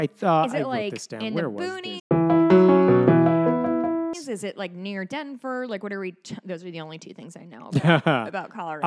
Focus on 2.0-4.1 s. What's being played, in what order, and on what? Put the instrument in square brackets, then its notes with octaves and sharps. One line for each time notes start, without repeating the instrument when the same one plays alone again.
[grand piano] E3
E4
F#3
C#4
B2
E3
E4
B3
E4
E4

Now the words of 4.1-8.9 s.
this? Is it like near Denver? Like what are we? T- those are the only two things I know about, about Colorado.